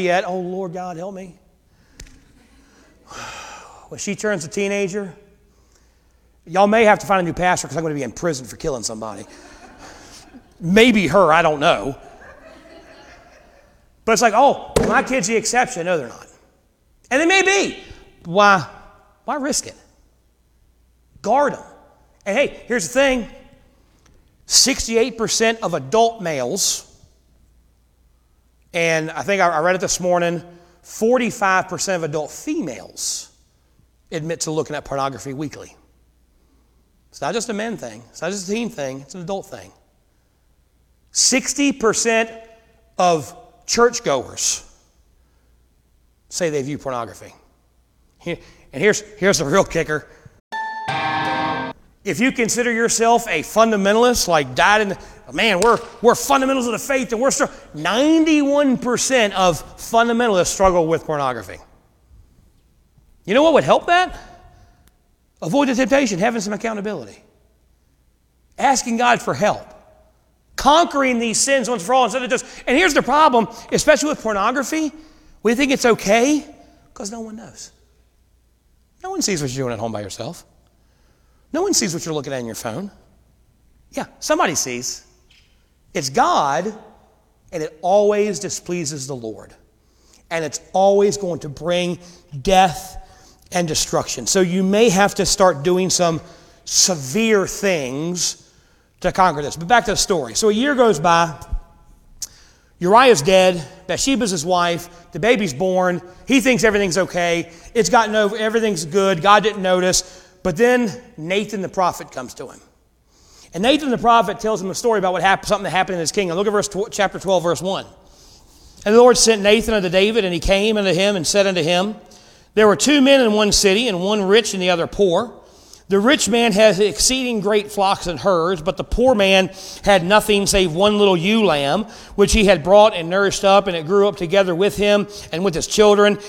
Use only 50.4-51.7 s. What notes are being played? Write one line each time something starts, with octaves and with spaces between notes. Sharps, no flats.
A5
C3 D#3 G5
C5